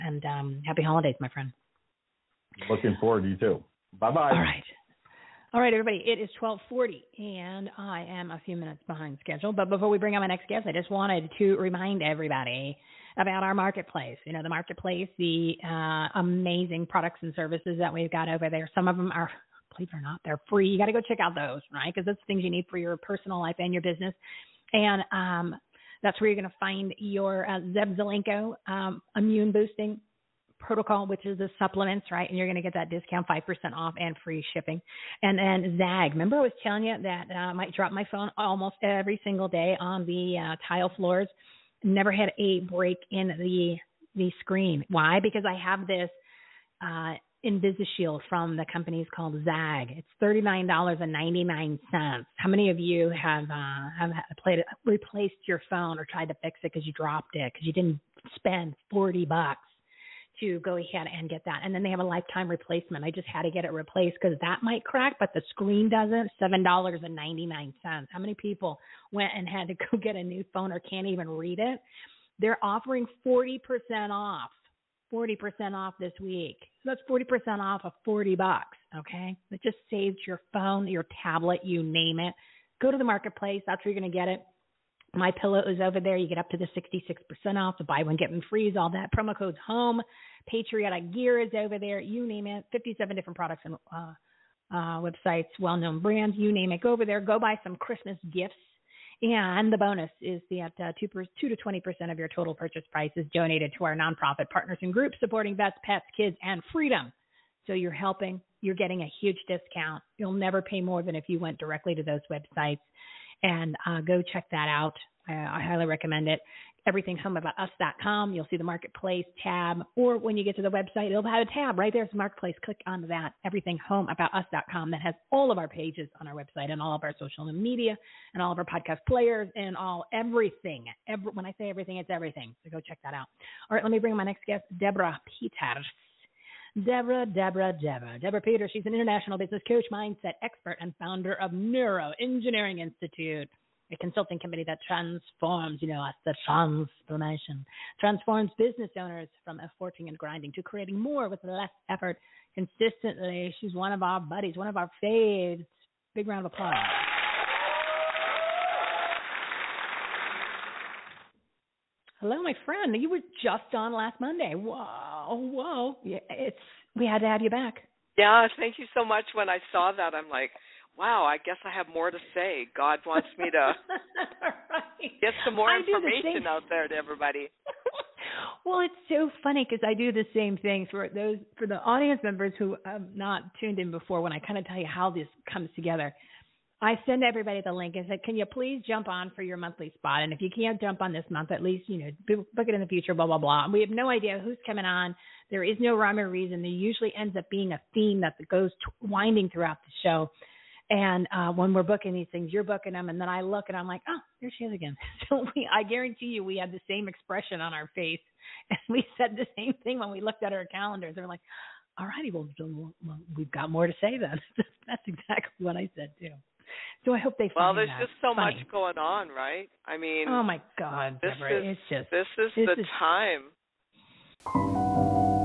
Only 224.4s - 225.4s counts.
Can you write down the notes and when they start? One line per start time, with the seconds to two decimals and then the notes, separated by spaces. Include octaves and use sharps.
224.46 C6
224.55 A1 G2 D#3 B5
224.75 F#5
224.95 A1 G2 D#3 F5
225.16 F#5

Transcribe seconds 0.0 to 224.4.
And um, happy holidays, my friend. Looking forward to you too. Bye bye. All right. All right, everybody. It is 1240 and I am a few minutes behind schedule. But before we bring on my next guest, I just wanted to remind everybody about our marketplace. You know, the marketplace, the uh, amazing products and services that we've got over there. Some of them are, believe it or not, they're free. You got to go check out those, right? Because that's things you need for your personal life and your business. And um, that's where you're going to find your uh, Zev Zelenko um, immune boosting protocol, which is the supplements, right? And you're going to get that discount, 5% off and free shipping. And then ZAGG. Remember I was telling you that uh, I might drop my phone almost every single day on the uh, tile floors. Never had a break in the the screen. Why? Because I have this uh, InvisiShield from the company's called ZAGG. It's thirty nine dollars and ninety nine cents. How many of you have uh, have played replaced your phone or tried to fix it because you dropped it because you didn't spend forty bucks to go ahead and get that. And then they have a lifetime replacement. I just had to get it replaced because that might crack, but the screen doesn't. Seven dollars and ninety nine cents. How many people went and had to go get a new phone or can't even read it? They're offering forty percent off. 40% off this week. So that's 40% off of 40 bucks. Okay. It just saves your phone, your tablet, you name it. Go to the marketplace. That's where you're going to get it. My pillow is over there. You get up to the 66% off. The buy one, get one free is all that. Promo code's home. Patriotic gear is over there. You name it. 57 different products and uh, uh, websites, well-known brands. You name it. Go over there. Go buy some Christmas gifts. Yeah, and the bonus is that uh, 2, per, 2 to 20% of your total purchase price is donated to our nonprofit partners and groups supporting vets, pets, kids, and freedom. So you're helping. You're getting a huge discount. You'll never pay more than if you went directly to those websites. And uh, go check that out. I, I highly recommend it. Everything's homeaboutus.com. You'll see the marketplace tab, or when you get to the website, it'll have a tab right there's the marketplace. Click on that. Everything homeaboutus.com that has all of our pages on our website and all of our social media and all of our podcast players and all everything. Every, when I say everything, it's everything. So go check that out. All right, let me bring my next guest, Deborah Peters. Deborah, Deborah, Deborah. Deborah Peters, she's an international business coach, mindset expert, and founder of Neuro Engineering Institute a consulting company that transforms, you know, the transformation, transforms business owners from efforting and grinding to creating more with less effort consistently. She's one of our buddies, one of our faves. Big round of applause. Hello, my friend. You were just on last Monday. Whoa, whoa. It's we had to have you back. Yeah, thank you so much. When I saw that, I'm like, wow, I guess I have more to say. God wants me to right. get some more I information out there to everybody. well, it's so funny because I do the same thing for those for the audience members who have not tuned in before. When I kind of tell you how this comes together, I send everybody the link and say, "Can you please jump on for your monthly spot? And if you can't jump on this month, at least you know book it in the future." Blah blah blah. And we have no idea who's coming on. There is no rhyme or reason. There usually ends up being a theme that goes t- winding throughout the show. And uh, when we're booking these things, you're booking them, and then I look and I'm like, oh, there she is again. So we, I guarantee you, we had the same expression on our face, and we said the same thing when we looked at our calendars. They're like, all righty, well, we've got more to say then. That's exactly what I said too. So I hope they find that. Well, there's just so funny. much going on, right? I mean, Oh my God, this Deborah, is just this is this the is- time.